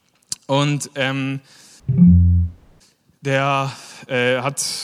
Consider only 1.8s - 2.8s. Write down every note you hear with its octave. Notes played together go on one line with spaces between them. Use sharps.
C3
F3
F2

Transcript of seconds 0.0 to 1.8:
und ähm,